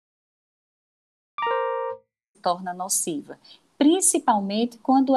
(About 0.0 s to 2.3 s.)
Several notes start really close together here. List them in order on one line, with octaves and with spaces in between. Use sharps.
D6 A#5 A#4 C5